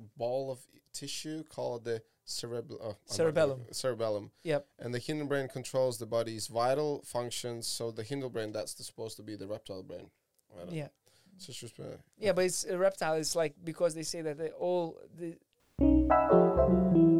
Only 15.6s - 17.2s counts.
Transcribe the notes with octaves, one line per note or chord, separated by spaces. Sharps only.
B1 C#4 D#4
D#5 E5 F#5 G#5 B5 E6
F3 F4 G4 A4 C#5 D#5
C2 C5 E5
F#3 F4
E3 E4